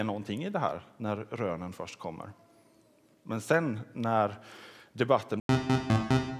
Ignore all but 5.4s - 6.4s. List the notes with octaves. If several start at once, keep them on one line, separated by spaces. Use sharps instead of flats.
C3
C3
A2
C3